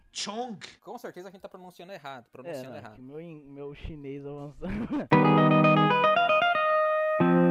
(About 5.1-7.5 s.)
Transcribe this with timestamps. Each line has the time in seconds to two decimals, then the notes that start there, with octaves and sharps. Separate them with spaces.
5.12 D#3 G3 B3 B4
5.25 G#4
5.38 D#5
5.51 D#5
5.64 D#5
5.77 G#4
5.90 B4
6.04 D#5
6.16 F5
6.29 D#5
6.42 F5
6.55 D#5
7.20 F3 C4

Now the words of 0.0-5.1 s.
Chong. Com certeza a gente tá pronunciando errado, É, pronunciando não, errado. meu, meu chinês avançado,